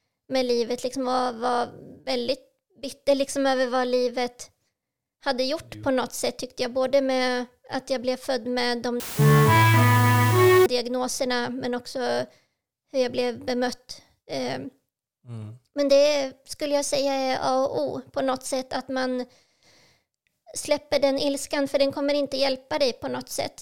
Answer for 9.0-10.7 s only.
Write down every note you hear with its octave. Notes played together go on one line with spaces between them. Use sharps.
D3 A3
A2 E4
B3
F#4